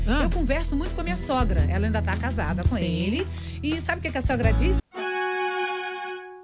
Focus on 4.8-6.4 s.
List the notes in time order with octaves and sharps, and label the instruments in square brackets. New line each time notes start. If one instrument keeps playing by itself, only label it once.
[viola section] F#4 F#5 G#5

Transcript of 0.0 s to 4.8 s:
Ah. Eu converso muito com a minha sogra. Ela ainda tá casada com Sim. ele. E sabe o que, que a sogra diz?